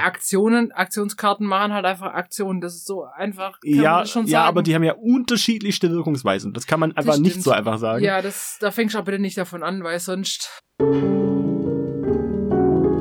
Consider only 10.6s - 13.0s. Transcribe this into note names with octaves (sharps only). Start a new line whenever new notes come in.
C#3 A4
G3
C#3
E3
C#3 A#4
C#3
G4
D#2 G#4
G3
C#3 F#4
E3
G#4